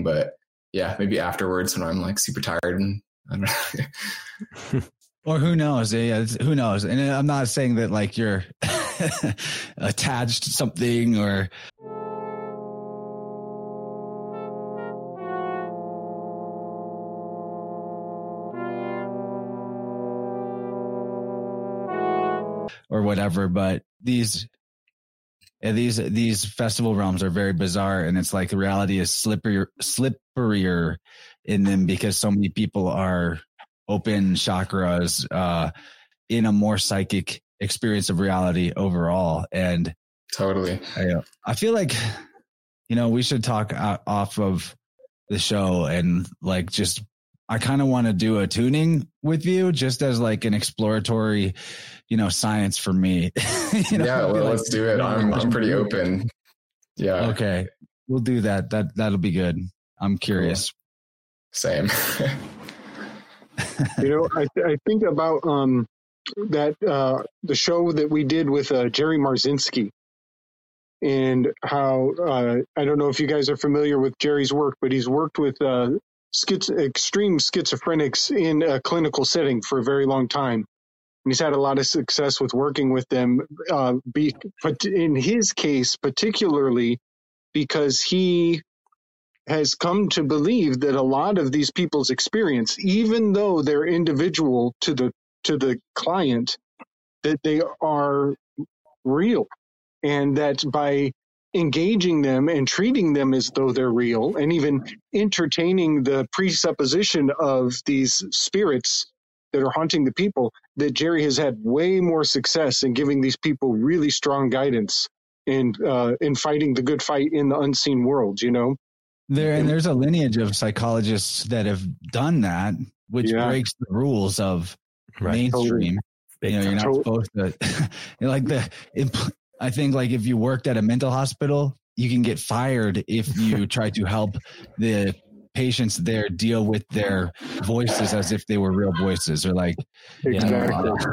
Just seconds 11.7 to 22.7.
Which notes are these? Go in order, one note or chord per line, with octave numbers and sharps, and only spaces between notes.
C3 F3 G#3 A4
A4
A#4
A2 F3 G#3 F#4
B2 G3 F4
G4
A2 E3 G#3 F#4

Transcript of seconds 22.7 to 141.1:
or whatever. But these these these festival realms are very bizarre, and it's like the reality is slipperier slipperier in them because so many people are open chakras uh, in a more psychic experience of reality overall. And totally, I, I feel like you know we should talk off of the show and like just I kind of want to do a tuning with you just as like an exploratory, you know, science for me. you know, yeah, well, like, let's do it. I'm, I'm pretty open. Yeah. Okay. We'll do that. That, that'll be good. I'm curious. Cool. Same. you know, I, I think about, um, that, uh, the show that we did with, uh, Jerry Marzinsky and how, uh, I don't know if you guys are familiar with Jerry's work, but he's worked with, uh, extreme schizophrenics in a clinical setting for a very long time. And he's had a lot of success with working with them. Uh, be, but in his case, particularly because he has come to believe that a lot of these people's experience, even though they're individual to the to the client, that they are real, and that by engaging them and treating them as though they're real and even entertaining the presupposition of these spirits that are haunting the people that Jerry has had way more success in giving these people really strong guidance in uh, in fighting the good fight in the unseen world you know there and there's a lineage of psychologists that have done that which yeah. breaks the rules of right. mainstream totally. you know you're not supposed to like the I think like if you worked at a mental hospital, you can get fired if you try to help the patients there deal with their voices as if they were real voices or like exactly. you know,